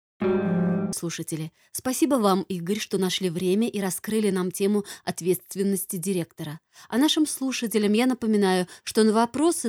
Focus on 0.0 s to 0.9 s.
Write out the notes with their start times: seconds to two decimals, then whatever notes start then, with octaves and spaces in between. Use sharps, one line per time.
0.22 G#2 G3 F#4
0.44 F3